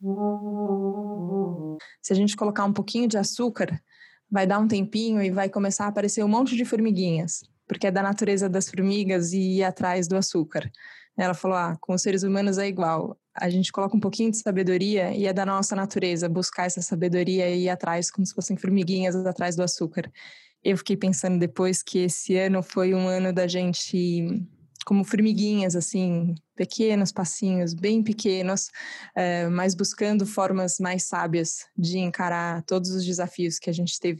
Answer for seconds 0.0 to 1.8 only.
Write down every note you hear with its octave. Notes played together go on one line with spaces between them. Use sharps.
G3
G#3
G#3
G#3
G3
G3
G#3
G#3
F3
G3
F3
D#3